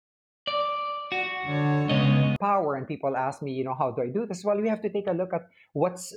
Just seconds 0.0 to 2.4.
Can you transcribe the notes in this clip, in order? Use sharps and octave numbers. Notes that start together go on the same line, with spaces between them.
D5
F#4
D3 C#5
C#3 G#3 B3 C#5 D#5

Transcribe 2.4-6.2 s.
power and people ask me you know how do i do this? Well we have to take a look at what's